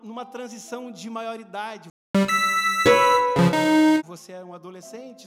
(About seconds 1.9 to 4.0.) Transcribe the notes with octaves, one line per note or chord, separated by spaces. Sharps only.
G3
E6 B6
B4 C#5
C#3 F3
D#4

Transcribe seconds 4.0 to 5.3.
você é um adolescente